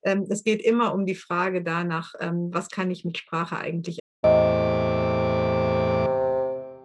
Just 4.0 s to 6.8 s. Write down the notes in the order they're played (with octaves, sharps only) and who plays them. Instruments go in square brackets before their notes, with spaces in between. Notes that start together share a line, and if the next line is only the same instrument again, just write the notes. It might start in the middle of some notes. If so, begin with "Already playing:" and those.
[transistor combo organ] E2 A2 D6 [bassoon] C3 [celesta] D#5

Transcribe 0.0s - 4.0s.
Ähm, es geht immer um die Frage danach, ähm, was kann ich mit Sprache eigentlich